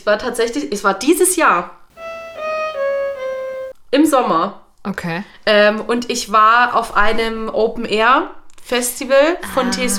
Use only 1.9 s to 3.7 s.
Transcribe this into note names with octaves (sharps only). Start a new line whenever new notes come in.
E5
D#5
C#5
C5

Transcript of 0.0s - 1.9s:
Es war tatsächlich, es war dieses Jahr